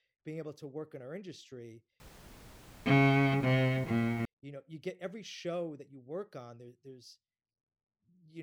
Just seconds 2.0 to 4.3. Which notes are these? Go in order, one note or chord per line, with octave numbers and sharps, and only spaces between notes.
C#3
C3
A#2